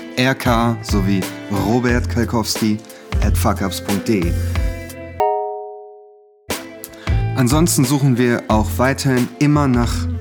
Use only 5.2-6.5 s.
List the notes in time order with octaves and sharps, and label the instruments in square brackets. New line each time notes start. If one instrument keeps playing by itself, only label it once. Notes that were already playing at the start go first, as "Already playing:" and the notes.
Already playing: [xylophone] G#4 D#5 F#5 A#5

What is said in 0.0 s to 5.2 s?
RK sowie Robert Kalkowski at fuckups.de.